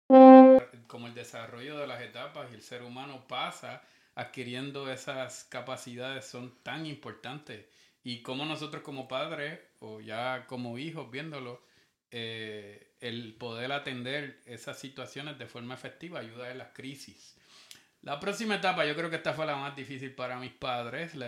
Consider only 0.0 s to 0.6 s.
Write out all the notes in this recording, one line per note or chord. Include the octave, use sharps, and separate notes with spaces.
C4